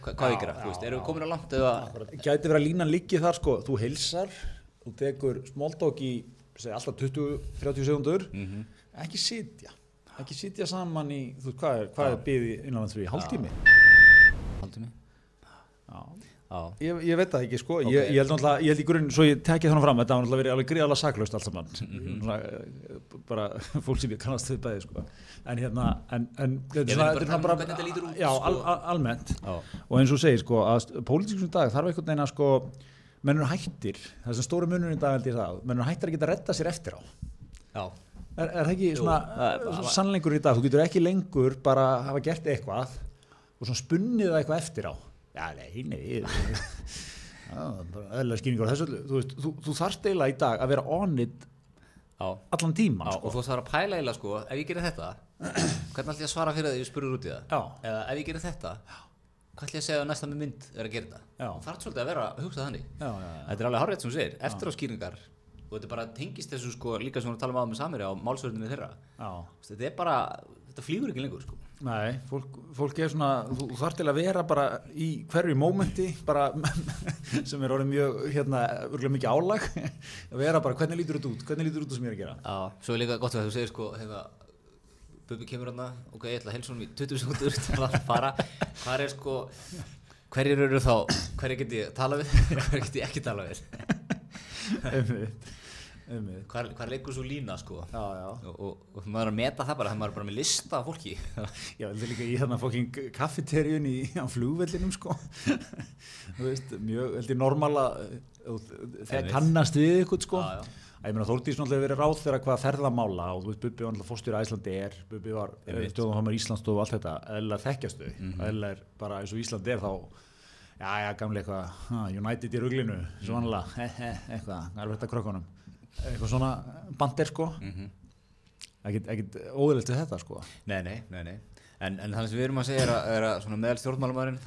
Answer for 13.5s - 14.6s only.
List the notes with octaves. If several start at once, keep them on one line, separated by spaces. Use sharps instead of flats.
A6